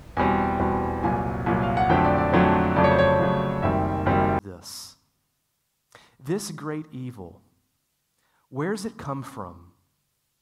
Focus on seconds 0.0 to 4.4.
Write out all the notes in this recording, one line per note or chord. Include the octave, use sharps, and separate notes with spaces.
E2 B2 G3 C4 G#5
E2 B2 G3 C4
C2 A#2 F#3 G#5
C2 A#2 F#3
F5
F#5
F2 D3 F#3 A3 C4 G5
D5
D5
F2 D3 F#3 A3 C4
F2 C#3 F#3 A3 D5
C#5
C5
C#5
F2 C#3 F#3 A3
F#1 F#2 D#3 G3 C4 E5
F#1 F#2 D#3 G3 C4